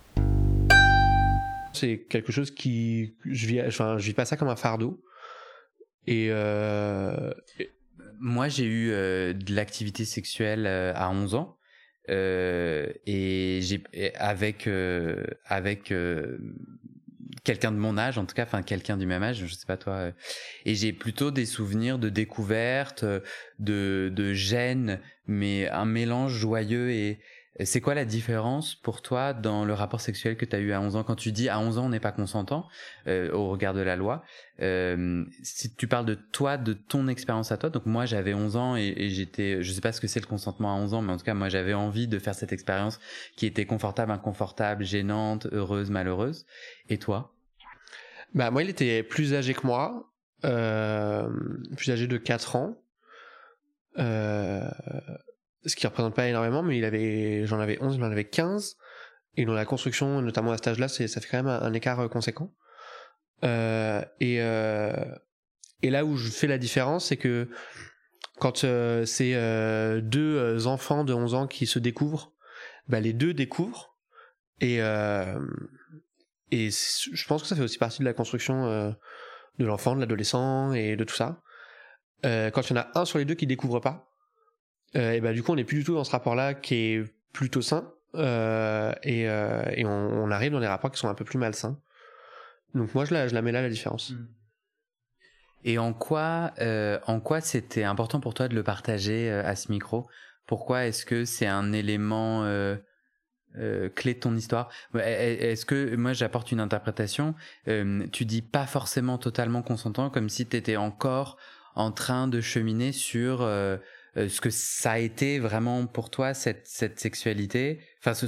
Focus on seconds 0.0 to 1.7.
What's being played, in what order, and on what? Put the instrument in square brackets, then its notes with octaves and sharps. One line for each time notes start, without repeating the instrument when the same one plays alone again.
[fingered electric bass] G1
[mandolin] G5